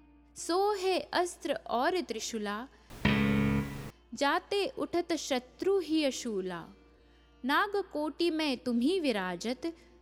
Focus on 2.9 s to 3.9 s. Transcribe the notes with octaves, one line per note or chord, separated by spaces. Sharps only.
C#2 A2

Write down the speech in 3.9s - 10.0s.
जाते उठत शत्रु ही अशूला। नाग कोटि में तुम्ही विराजत,